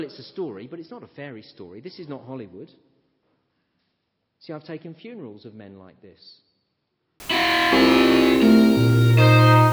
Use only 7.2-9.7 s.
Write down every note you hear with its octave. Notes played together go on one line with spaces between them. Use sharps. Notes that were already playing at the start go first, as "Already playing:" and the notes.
E4 F#4
C2 F4 G#5
A3 A#4
A#2
D#4 C5